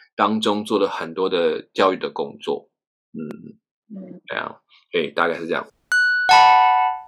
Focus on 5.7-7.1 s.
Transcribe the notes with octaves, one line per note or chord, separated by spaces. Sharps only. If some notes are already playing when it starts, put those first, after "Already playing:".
F#6
F#5 A5 B5